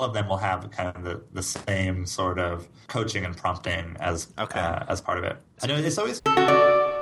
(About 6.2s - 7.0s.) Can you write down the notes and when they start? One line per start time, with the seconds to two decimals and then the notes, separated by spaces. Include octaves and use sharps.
6.26 A4
6.37 F#4
6.48 D5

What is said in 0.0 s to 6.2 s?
of them will have kind of the, the same sort of coaching and prompting as Okay. uh, as part of it. I know it's always